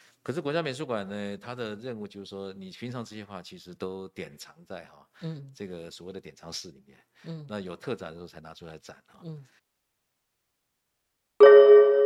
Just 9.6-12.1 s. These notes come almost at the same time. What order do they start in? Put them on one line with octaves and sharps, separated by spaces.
G#4 C#5 E5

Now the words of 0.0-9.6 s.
可是国家美术馆呢，它的任务就是说，你平常这些画其实都典藏在哈，嗯，这个所谓的典藏室里面，嗯，那有特展的时候才拿出来展哈，嗯，